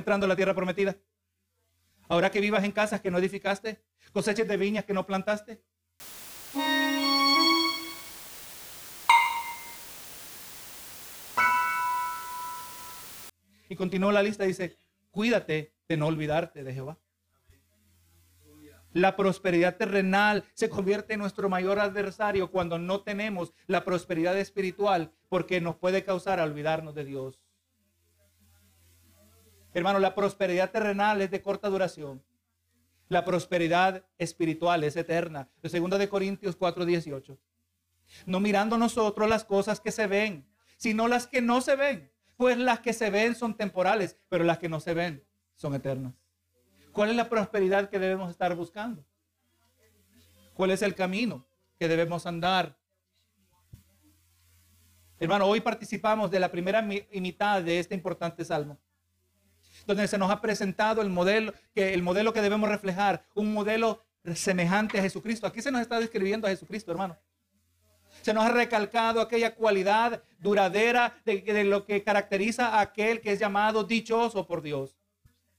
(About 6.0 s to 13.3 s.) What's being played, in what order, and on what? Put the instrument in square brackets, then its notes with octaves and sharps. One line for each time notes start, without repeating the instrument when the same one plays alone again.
[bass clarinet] C#4 [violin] D#4 A#5
[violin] C#6
[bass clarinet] E4
[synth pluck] A#5 C7
[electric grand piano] B5 E6 F#6 C#7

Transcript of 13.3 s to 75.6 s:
Y continúa la lista, dice, cuídate de no olvidarte de Jehová. La prosperidad terrenal se convierte en nuestro mayor adversario cuando no tenemos la prosperidad espiritual porque nos puede causar olvidarnos de Dios. Hermano, la prosperidad terrenal es de corta duración. La prosperidad espiritual es eterna. 2 de Corintios 4:18. No mirando nosotros las cosas que se ven, sino las que no se ven. Pues las que se ven son temporales, pero las que no se ven son eternas. ¿Cuál es la prosperidad que debemos estar buscando? ¿Cuál es el camino que debemos andar? Hermano, hoy participamos de la primera mitad de este importante salmo, donde se nos ha presentado el modelo que, el modelo que debemos reflejar, un modelo semejante a Jesucristo. Aquí se nos está describiendo a Jesucristo, hermano. Se nos ha recalcado aquella cualidad duradera de, de, lo que caracteriza a aquel que es llamado dichoso por Dios.